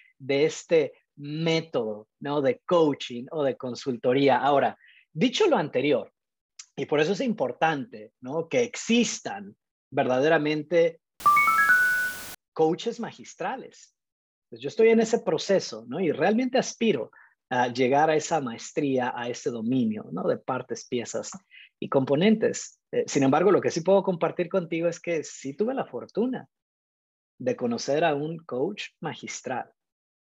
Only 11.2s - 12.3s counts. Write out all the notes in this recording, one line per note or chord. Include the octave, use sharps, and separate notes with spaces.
D6
C#7
E6
G#6
F#6